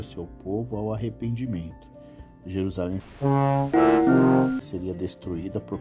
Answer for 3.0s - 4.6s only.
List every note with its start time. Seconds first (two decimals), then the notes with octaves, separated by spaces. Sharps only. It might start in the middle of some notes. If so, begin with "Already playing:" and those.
3.21 C#3
3.74 D2 A#2 E4 A#4 E5 F#5
4.07 C3 D#3 F3 C4 F6